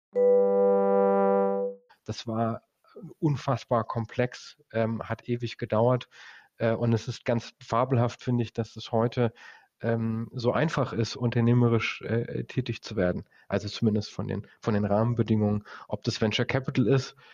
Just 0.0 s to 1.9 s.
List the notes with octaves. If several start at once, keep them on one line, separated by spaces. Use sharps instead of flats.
G3 B4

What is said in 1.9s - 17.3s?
Das war unfassbar komplex, ähm, hat ewig gedauert. Äh, und es ist ganz fabelhaft, finde ich, dass es heute ähm, so einfach ist, unternehmerisch äh, tätig zu werden. Also zumindest von den, von den Rahmenbedingungen, ob das Venture Capital ist,